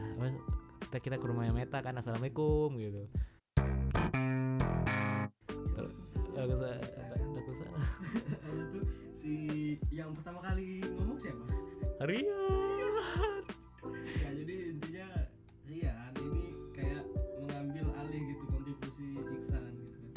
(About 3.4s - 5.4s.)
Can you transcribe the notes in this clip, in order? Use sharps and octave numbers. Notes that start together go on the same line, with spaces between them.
C2
D1 G#1 D2 F3
C3
E1
G#2 C3